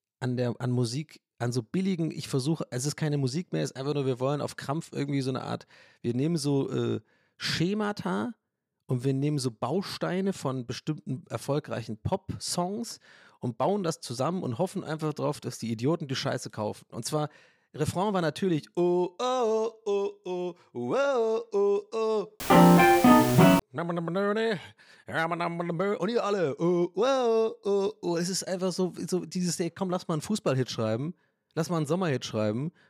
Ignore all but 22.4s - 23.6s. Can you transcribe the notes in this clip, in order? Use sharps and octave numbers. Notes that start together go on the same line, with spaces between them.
F3 A#3 C4 D4 G4
F4 C5 G5
B3 D#4 A4
B2
E3 F#3 B3 C#4 E4 F#4